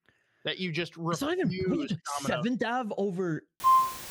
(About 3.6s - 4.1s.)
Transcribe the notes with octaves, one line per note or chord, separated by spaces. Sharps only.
C6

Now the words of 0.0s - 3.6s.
That you just It's not even refuse. Seventh Ave over